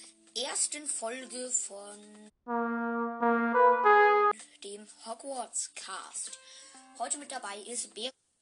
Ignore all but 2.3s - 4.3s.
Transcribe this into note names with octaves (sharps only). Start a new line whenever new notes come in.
A#3
A#3
B4
G#4